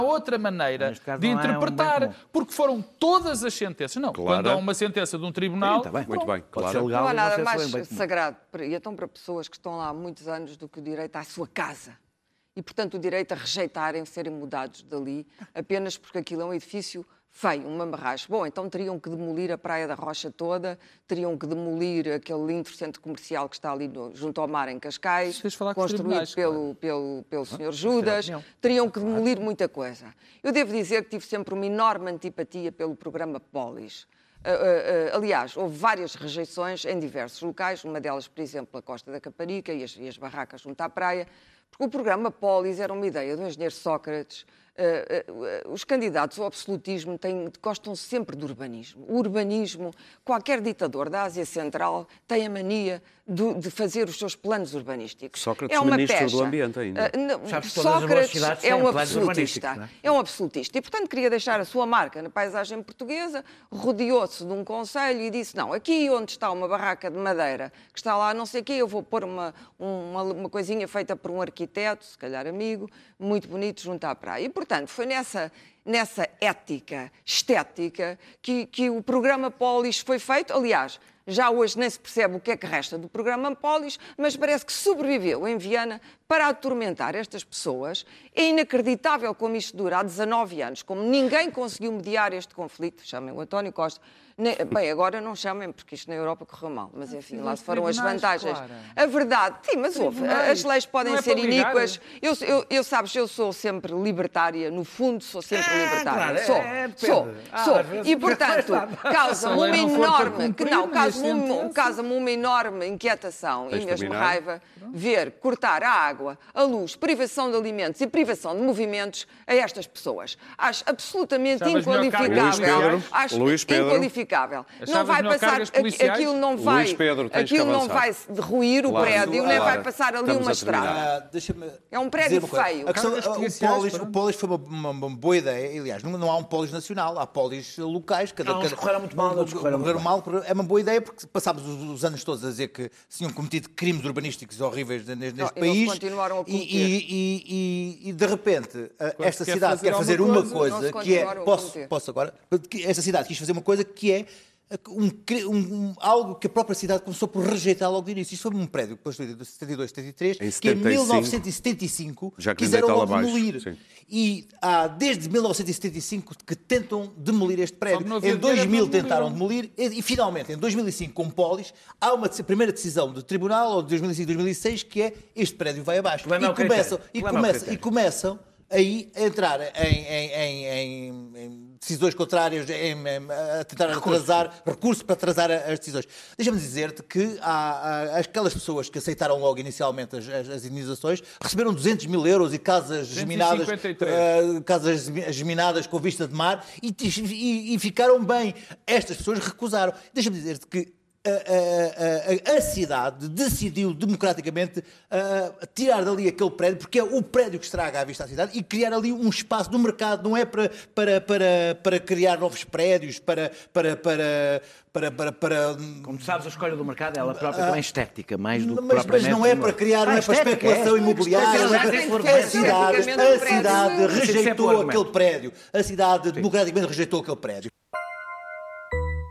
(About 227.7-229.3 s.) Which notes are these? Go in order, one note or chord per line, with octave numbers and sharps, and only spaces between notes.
D#5 F5 C6 F6 F#6 C7
D#2 B4 B5 B6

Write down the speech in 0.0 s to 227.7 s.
outra maneira de um bem interpretar, comum. porque foram todas as sentenças. Não, Clara. quando há uma sentença de um tribunal, Sim, está bem. Muito bem, Pode claro. ser legal, Não há nada mais bem é. sagrado para, e então para pessoas que estão lá há muitos anos do que o direito à sua casa. E, portanto, o direito a rejeitarem serem mudados dali apenas porque aquilo é um edifício feio, um mamarracho. Bom, então teriam que demolir a Praia da Rocha toda, teriam que demolir aquele lindo centro comercial que está ali no- junto ao mar em Cascais, construído pelo, pelo, pelo Sr. Judas. opinião. Teriam que demolir muita coisa. Eu devo dizer que tive sempre uma enorme antipatia pelo programa Polis. Ah, ah, ah, aliás, houve várias rejeições em diversos locais, uma delas, por exemplo, a Costa da Caparica e as, e as barracas junto à praia, porque o programa Polis era uma ideia do engenheiro Sócrates. Ah, ah, os candidatos ao absolutismo têm, gostam sempre do urbanismo. O urbanismo, qualquer ditador da Ásia Central tem a mania de, de fazer os seus planos urbanísticos. Sócrates, é uma ministro pecha. do Ambiente ainda. Ah, não, Sócrates é um absolutista. é? É um absolutista. E, portanto, queria deixar a sua marca na paisagem portuguesa, rodeou-se de um conselho e disse, não, aqui onde está uma barraca de madeira, que está lá não sei o quê, eu vou pôr uma, uma, uma coisinha feita por um arquiteto, se calhar amigo, muito bonito, junto à praia. E, portanto, foi nessa, nessa ética estética que, que o programa Polis foi feito. Aliás, já hoje nem se percebe o que é que resta do programa Polis, mas parece que sobreviveu em Viana para atormentar estas pessoas. É inacreditável como isto dura há 19 anos, como ninguém conseguiu mediar este conflito. Chamem o António Costa. Bem, agora não chamem, porque isto na Europa correu mal, mas enfim, lá se foram as vantagens. A verdade, sim, mas houve. As leis podem é ser iníquas. Eu, eu, eu, sabes, eu sou sempre libertária, no fundo sou sempre É, libertária. claro, sou, é, depende. sou, Ah, sou. vezes E, portanto, causa-me Se a uma enorme, que não, mas causa-me a uma, sentença- causa-me uma enorme inquietação Tens e mesmo terminar. raiva ver cortar a água, a luz, privação de alimentos e privação de movimentos a estas pessoas. Acho absolutamente Achavas inqualificável. Luís Pedro, Acho Luís Pedro. inqualificável. Não vai passar, aquilo não vai, Luís Pedro, aquilo não vai derruir o Claro, prédio, nem vai passar ali Estamos uma estrada. Ah, É um prédio feio. A questão, Cargas o, polis, o polis foi uma, uma- uma boa ideia. Aliás, não, não há um polis nacional, há polis locais. Cada, uns cada, correram muito mal, correram mal. É uma boa ideia porque passámos os, os anos todos a dizer que se tinham cometido crimes urbanísticos horríveis neste, Não, país. continuaram a e, cometer. e, e, e- e, de repente esta quer cidade fazer quer fazer uma coisa, coisa, que é. Posso, posso agora? Esta cidade quis fazer uma coisa que é um, um- algo que a própria cidade começou por rejeitar logo de início. Isto foi um prédio que foi construído em 72, 73, Em que em 75, 1975 já que quiseram deitá-la logo abaixo, demolir. sim. E há desde 1975 que tentam demolir este prédio. Em 2000 dinheiro para tentaram demolir. e, e finalmente em 2005 com Polis há uma primeira decisão do tribunal ou de 2005 2006 que é este prédio vai abaixo. problema E começam, e, começam, e começam aí a entrar em, em- em- em- decisões contrárias, a tentar atrasar, recurso para atrasar as decisões. Deixa-me dizer-te que há, há aquelas pessoas que aceitaram logo inicialmente as, as, as indenizações receberam 200 mil euros e casas geminadas, 153. eh, casas geminadas com vista de mar e, e- e ficaram bem. Estas pessoas recusaram. Deixa-me dizer-te que a, a- a- a cidade decidiu democraticamente tirar dali aquele prédio, porque é o prédio que estraga a vista à cidade, e criar ali um espaço do mercado, não é para, para, para, para criar novos prédios, para. para, para, para, para, para- Como tu sabes, a escolha do mercado ela própria também é estética, mais do que mas, mas propriamente... não é para criar, não Ah, é para especulação é. imobiliária. não é para- Estética, A cidade, a cidade rejeitou é aquele prédio. A cidade democraticamente rejeitou aquele prédio.